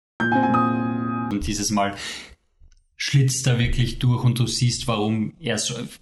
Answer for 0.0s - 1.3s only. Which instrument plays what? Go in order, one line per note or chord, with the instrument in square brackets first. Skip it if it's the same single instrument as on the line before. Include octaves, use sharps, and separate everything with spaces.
[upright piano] A#2 G6
G#5
C4
G#5
A#2 D#6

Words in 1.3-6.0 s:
Und dieses Mal schlitzt er wirklich durch und du siehst, warum er so